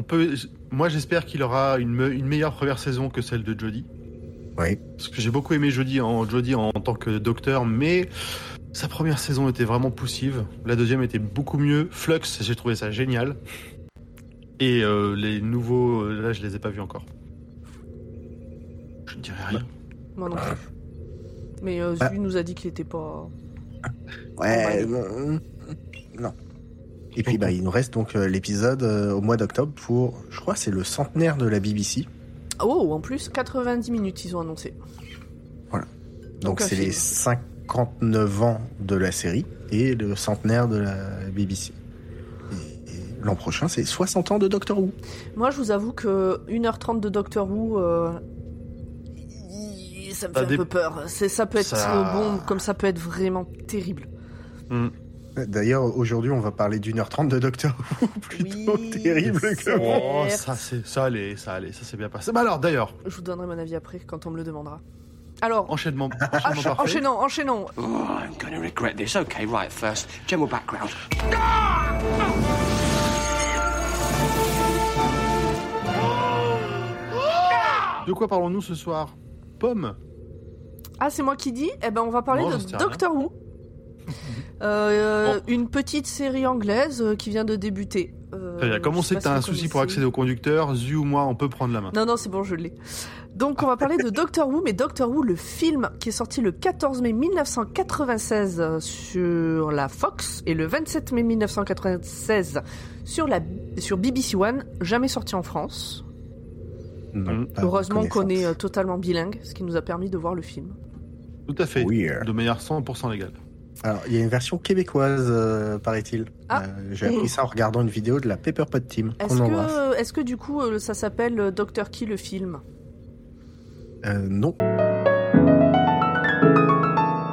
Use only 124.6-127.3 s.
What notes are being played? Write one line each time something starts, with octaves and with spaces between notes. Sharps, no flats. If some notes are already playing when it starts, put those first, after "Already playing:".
Already playing: A2 F#3 E5
D#5
C#5
F#2 C#3 E3 B3
D#5
E5
F#5
A5
E6
F#6
A6
G#6
C#3 E3 A3 E6
D#6
C#6
E6
A5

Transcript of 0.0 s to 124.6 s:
peut, moi j'espère qu'il aura une, me- une meilleure première saison que celle de Jodie. Oui. Parce que j'ai beaucoup aimé Jodie en, Jodie en, tant que docteur, mais sa première saison était vraiment poussive. La deuxième était beaucoup mieux. Flux, j'ai trouvé ça génial. Et euh, les nouveaux, euh, là, je les ai pas vus encore. Je ne dirai rien. Moi non plus. Mais euh, Bah. Zu nous a dit qu'il était pas. Ouais. euh, non. Et puis bah il nous reste donc euh, l'épisode euh, au mois d'octobre pour, je crois, c'est le centenaire de la BBC. Oh, en plus, 90 minutes, ils ont annoncé. Donc un c'est les film. 59 ans de la série et le centenaire de la BBC. Et, et l'an prochain, c'est 60 ans de Doctor Who. Moi, je vous avoue que 1h30 de Doctor Who, euh, ça me Ça fait un dé- peu peur. C'est, ça peut être Ça- bon, comme ça peut être vraiment terrible. Hmm. D'ailleurs, aujourd'hui, on va parler d'une heure trente de Doctor Who, plutôt Oui, terrible que moi. Oh, ça c'est, ça allait, ça allait, ça s'est bien passé. Bah alors, d'ailleurs, Je vous donnerai mon avis après quand on me le demandera. Alors, enchaînement, enchaînement encha- parfait. enchaînons, enchaînons. Oh, I'm going to regret this. Okay, right, first, general background. De quoi parlons-nous ce soir? Pomme. Ah, c'est moi qui dis? Eh ben, on va parler Non, de rien. Doctor Who. Euh, Une petite série anglaise euh, qui vient de débuter. Euh, Très bien. Comme on sait que t'as si un souci pour accéder au conducteur, Zu ou moi, on peut prendre la main. Non, non, c'est bon, je l'ai. Donc, on va parler de Doctor Who, mais Doctor Who, le film qui est sorti le 14 mai 1996 euh, sur la Fox et le 27 mai 1996 sur la sur BBC One, jamais sorti en France. Non, Heureusement qu'on est euh, totalement bilingue, ce qui nous a permis de voir le film. Tout à fait. Weird. De manière 100% légale. Alors, il y a une version québécoise, euh, paraît-il. Ah. Euh, J'ai appris ça en regardant une vidéo de la Pepperpot Team. Est-ce que, est-ce que du coup, euh, ça s'appelle euh, Doctor Qui le film? Euh, non,